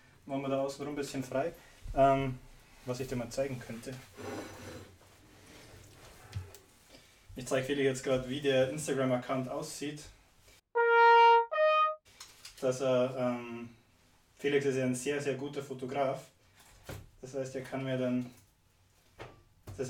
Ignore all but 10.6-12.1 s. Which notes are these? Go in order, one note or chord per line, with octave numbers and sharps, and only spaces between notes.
A#4
D#5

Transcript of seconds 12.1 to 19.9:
Dass er, ähm, Felix ist ja ein sehr, sehr guter Fotograf. Das heißt, er kann mir dann das